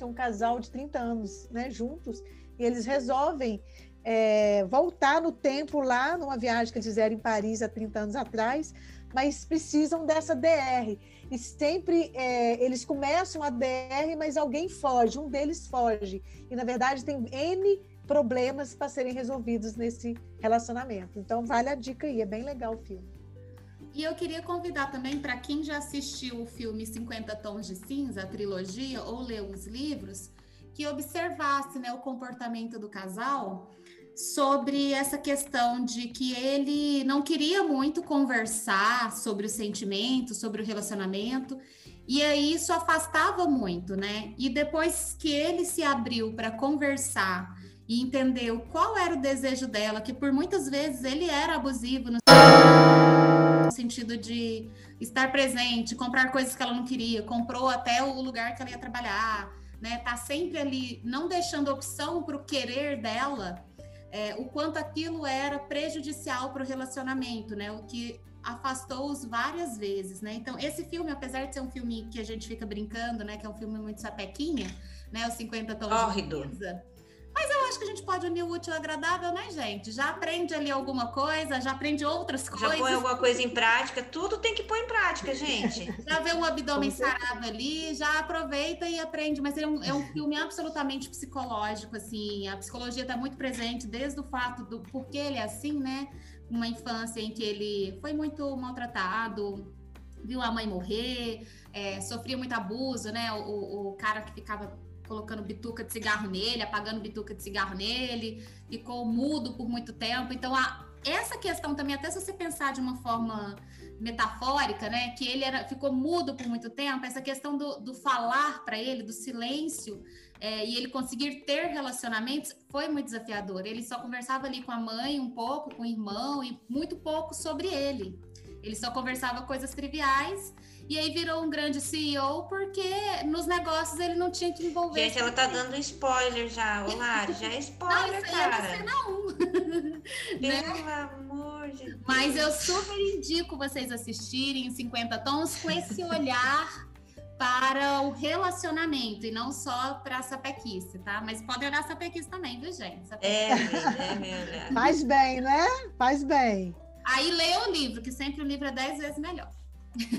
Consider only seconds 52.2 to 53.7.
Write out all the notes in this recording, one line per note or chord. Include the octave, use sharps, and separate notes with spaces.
D#3 E3 C4 C#4 E4